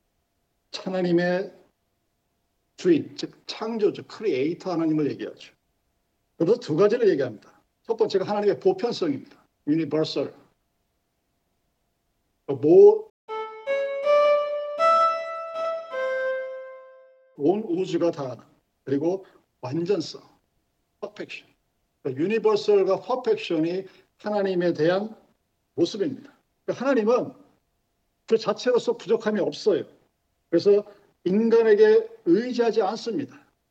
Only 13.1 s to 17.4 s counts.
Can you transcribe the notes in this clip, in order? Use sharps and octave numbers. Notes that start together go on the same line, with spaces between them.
A4
C#5
D5
E5
E5
C5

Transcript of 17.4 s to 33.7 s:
온 우주가 다 그리고 완전성, perfection. universal과 perfection이 하나님에 대한 모습입니다. 그러니까 하나님은 그 자체로서 부족함이 없어요. 그래서 인간에게 의지하지 않습니다.